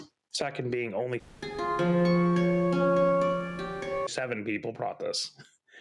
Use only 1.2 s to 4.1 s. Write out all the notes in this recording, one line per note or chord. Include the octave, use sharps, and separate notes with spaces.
G#4
F4
F3
C#6
C#5
C#4
C#5
D5
G4
C#5